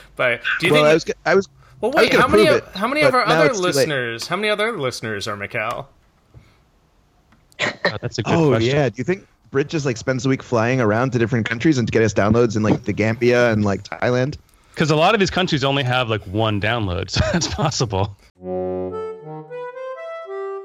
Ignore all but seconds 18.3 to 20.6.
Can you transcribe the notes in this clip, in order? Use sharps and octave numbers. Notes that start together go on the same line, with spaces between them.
F#2
A4
D#3
B4
C5
E5
G4